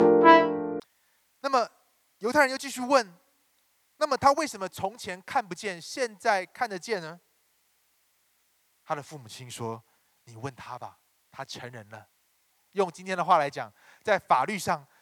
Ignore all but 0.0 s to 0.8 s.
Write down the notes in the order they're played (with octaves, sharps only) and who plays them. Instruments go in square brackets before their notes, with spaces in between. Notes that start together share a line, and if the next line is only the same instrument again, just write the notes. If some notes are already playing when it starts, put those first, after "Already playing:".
Already playing: [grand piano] F3 A3 D4 G4 A#4
[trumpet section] E4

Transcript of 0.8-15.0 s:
那么犹太人又继续问：“那么他为什么从前看不见，现在看得见呢？”他的父母亲说：“你问他吧，他成人了。”用今天的话来讲，在法律上，